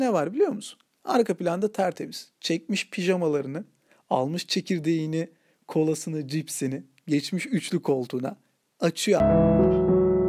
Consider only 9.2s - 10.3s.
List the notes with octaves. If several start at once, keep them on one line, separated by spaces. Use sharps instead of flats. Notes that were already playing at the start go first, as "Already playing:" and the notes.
Already playing: C#2 G#2 E5
E3
F#3
F#3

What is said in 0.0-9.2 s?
ne var biliyor musun? Arka planda tertemiz. Çekmiş pijamalarını, almış çekirdeğini, kolasını, cipsini, geçmiş üçlü koltuğuna. Açıyor